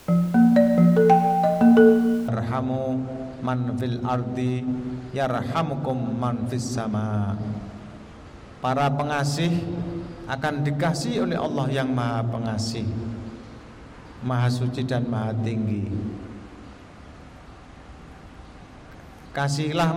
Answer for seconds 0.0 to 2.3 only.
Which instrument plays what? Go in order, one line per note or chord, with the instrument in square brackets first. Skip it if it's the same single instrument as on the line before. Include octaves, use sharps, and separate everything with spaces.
[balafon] F3
A#3
D5
F3
A4
G5
D#5
A#3
A4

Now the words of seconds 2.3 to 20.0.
arhamu man fil ardi yarhamukum man fis sama Para pengasih akan dikasih oleh Allah yang maha pengasih Maha suci dan maha tinggi. Kasihlah